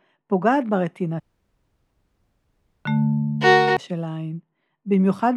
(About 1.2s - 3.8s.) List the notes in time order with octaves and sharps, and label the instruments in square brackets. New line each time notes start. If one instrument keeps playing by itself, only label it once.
[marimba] D3 A3
[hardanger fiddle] F#4 A#4